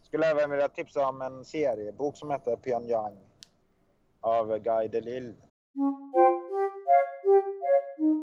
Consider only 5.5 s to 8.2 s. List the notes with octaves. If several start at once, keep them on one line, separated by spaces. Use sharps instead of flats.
C#4
F4 C5 G5
G4
C#5 F5
G4
C#5 F5
D#4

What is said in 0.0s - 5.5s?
skulle även vilja tipsa om en seriebok som heter Pyongyang av Guy Delisle.